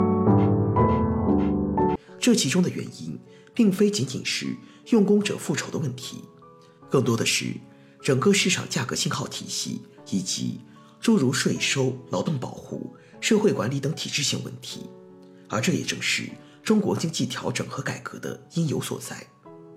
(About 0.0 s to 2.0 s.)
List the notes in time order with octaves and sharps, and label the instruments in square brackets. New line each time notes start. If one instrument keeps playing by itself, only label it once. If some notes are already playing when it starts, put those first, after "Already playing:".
Already playing: [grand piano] G2 F#3 A3 C#6
A1 G2 D3 G3
F#1 E2 B2 A3 B5
D2 D3 G3
D3 F#3 A5